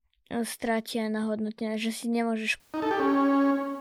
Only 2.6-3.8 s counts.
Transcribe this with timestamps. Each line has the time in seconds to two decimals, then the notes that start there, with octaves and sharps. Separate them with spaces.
2.74 D#4
2.82 A4
2.91 G4
2.99 C#4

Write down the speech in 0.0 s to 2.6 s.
e, strátia na hodnote, že si nemôžeš